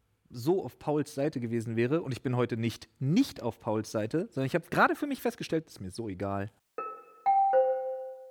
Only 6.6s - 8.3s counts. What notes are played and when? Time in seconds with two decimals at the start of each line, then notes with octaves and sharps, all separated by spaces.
6.78 A#4
7.26 G5
7.53 C5